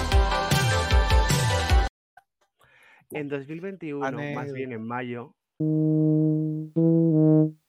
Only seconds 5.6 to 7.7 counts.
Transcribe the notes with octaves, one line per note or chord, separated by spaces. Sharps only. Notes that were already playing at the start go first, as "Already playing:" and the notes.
Already playing: D#3
E3
D#3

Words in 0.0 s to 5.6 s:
En 2021, más Anécdota. bien en mayo,